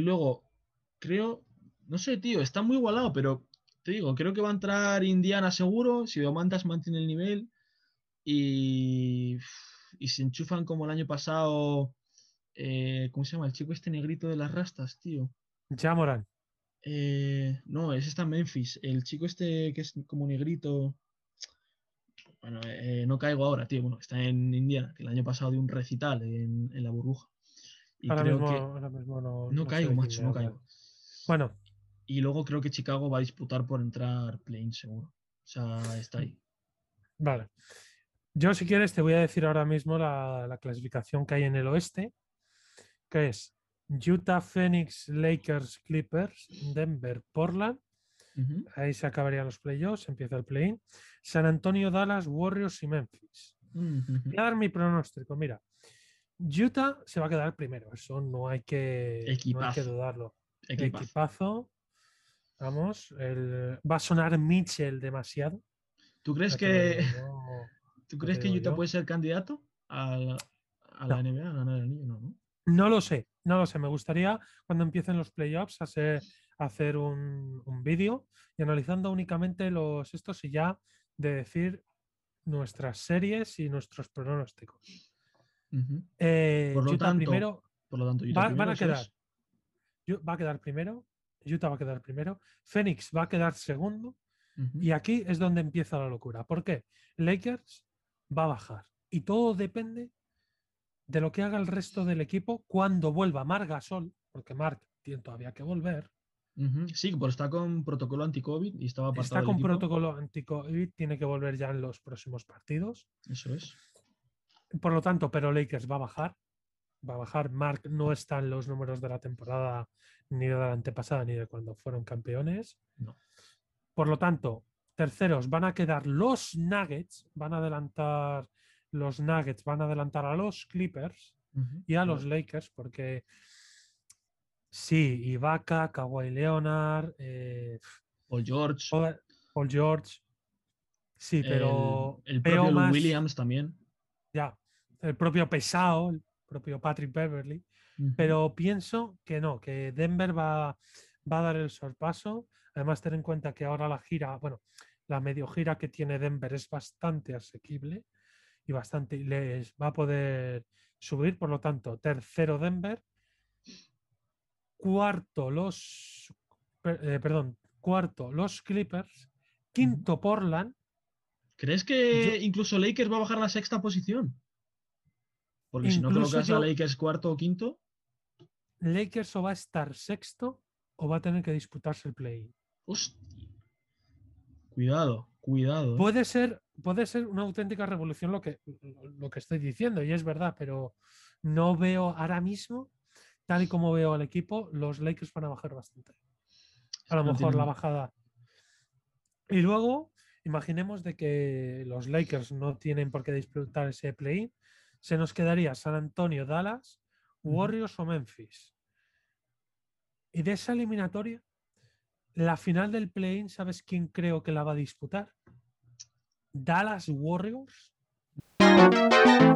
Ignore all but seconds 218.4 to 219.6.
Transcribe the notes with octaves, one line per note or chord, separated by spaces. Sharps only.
G3 D#4 F4 G#5 C6 A#6
F3 F#3 A#3 D4 F#4
A#3 E5
F#4 A4 C5 D#5 F#5 G5
B3 G5 A5 A#6
E3 A3 C4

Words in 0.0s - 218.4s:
luego, creo, no sé, tío, está muy igualado, pero te digo, creo que va a entrar Indiana seguro, si Domantas mantiene el nivel y, y se enchufan como el año pasado, eh, ¿cómo se llama? El chico este negrito de las rastas, tío. Jamoran. Eh, no, ese está en Memphis. El chico este que es como negrito. Bueno, eh, no caigo ahora, tío. Bueno, está en Indiana, que el año pasado dio un recital en, la burbuja. Y creo que. no, no caigo, macho, no caigo. Bueno. Y luego creo que Chicago va a disputar por entrar play seguro. O sea, está ahí. Vale. Yo, si quieres, te voy a decir ahora mismo la, clasificación que hay en el oeste, que es Utah, Phoenix, Lakers, Clippers, Denver, Portland. Ahí se acabarían los playoffs, empieza el play-in. San Antonio, Dallas, Warriors y Memphis. Voy a dar mi pronóstico. Mira, Utah se va a quedar primero, eso no hay que, no hay que dudarlo. Equipazo. Vamos, va a sonar Mitchell demasiado. ¿Tú crees que, ¿tú crees que Utah puede ser candidato a la, NBA a ganar el anillo? No, no, lo sé, no lo sé. Me gustaría cuando empiecen los playoffs hacer, hacer un, vídeo y analizando únicamente los estos y ya de decir nuestras series y nuestros pronósticos. Eh, por lo tanto, primero, por lo tanto, van a quedar va a quedar primero, Utah va a quedar primero, Phoenix va a quedar segundo, y aquí es donde empieza la locura. ¿Por qué? Lakers va a bajar, y todo depende de lo que haga el resto del equipo cuando vuelva Marc Gasol, porque Marc tiene todavía que volver. Sí, pero está con protocolo anti-COVID y estaba Está con protocolo anti-COVID, tiene que volver ya en los próximos partidos. Eso es. Por lo tanto, pero Lakers va a bajar va a bajar. Mark no está en los números de la temporada ni de la antepasada ni de cuando fueron campeones. Por lo tanto, terceros van a quedar los Nuggets, van a adelantar los Nuggets, van a adelantar a los Clippers y a los Lakers, porque sí, Ibaka, Kawhi Leonard, eh, Paul George. Paul George. Sí, pero. El, propio Williams también. Ya, el propio Pesao, propio Patrick Beverly, pero pienso que no, que Denver va, va a dar el sorpaso. Además, ten en cuenta que ahora la gira, bueno, la medio gira que tiene Denver es bastante asequible y bastante les va a poder subir. Por lo tanto, tercero Denver, cuarto los, eh, perdón, cuarto los Clippers, quinto Portland. ¿Crees que incluso Lakers va a bajar la sexta posición? Porque si no colocas a Lakers cuarto o quinto. Lakers o va a estar sexto o va a tener que disputarse el play. Hostia. Cuidado, cuidado. Puede ser, puede ser una auténtica revolución lo que, lo que estoy diciendo, y es verdad, pero no veo ahora mismo, tal y como veo al equipo, los Lakers van a bajar bastante. A lo mejor la bajada. Y luego, imaginemos de que los Lakers no tienen por qué disputar ese play. Se nos quedaría San Antonio, Dallas, Warriors o Memphis. Y de esa eliminatoria, la final del play-in, ¿sabes quién creo que la va a disputar? Dallas Warriors